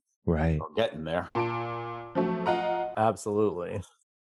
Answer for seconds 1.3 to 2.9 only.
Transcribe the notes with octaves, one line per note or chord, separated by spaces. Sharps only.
A#2 A5 D7
F3 F#3 A3 C4
F4 D#5 F#5 A#5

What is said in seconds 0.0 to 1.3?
Right. We're getting there.